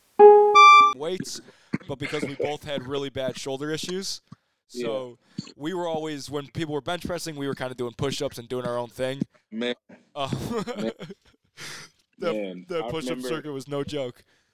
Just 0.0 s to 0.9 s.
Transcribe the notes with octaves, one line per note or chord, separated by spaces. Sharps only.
G#4
D6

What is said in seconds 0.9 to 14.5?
weights, but because we both had really bad shoulder issues. So yeah. we were always, when people were bench pressing, we were kind of doing push ups and doing our own thing. Man. Uh, Man. the, the push up circuit was no joke.